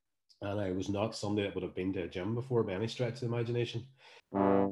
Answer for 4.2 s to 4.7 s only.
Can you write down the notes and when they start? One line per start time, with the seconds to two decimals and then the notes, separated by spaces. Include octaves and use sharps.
4.32 G2 B2